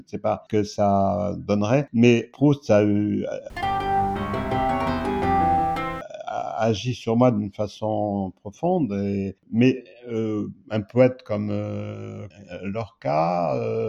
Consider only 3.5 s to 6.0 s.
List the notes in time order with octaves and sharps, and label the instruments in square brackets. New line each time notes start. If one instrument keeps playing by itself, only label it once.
[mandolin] F4
[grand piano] G1 [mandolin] G4
[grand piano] G3 [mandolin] G4
[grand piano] G2
[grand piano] C#2 [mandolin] C#4
[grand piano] C3 [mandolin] E4
[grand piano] C3 [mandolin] G4
[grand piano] E2 [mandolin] C#5
[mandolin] A#4
[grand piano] E2 [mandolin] C5
[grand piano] G3 [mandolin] G#4
[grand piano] F2 [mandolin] G4
[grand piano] E3
E3
[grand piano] E3 [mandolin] C4